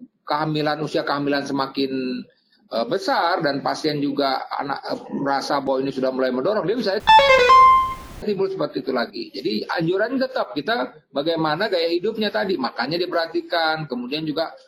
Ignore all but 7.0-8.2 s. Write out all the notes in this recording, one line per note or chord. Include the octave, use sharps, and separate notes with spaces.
A5
C#5
C5
B4
C6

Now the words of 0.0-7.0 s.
kehamilan usia kehamilan semakin eh, besar dan pasien juga anak eh, merasa bahwa ini sudah mulai mendorong, dia bisa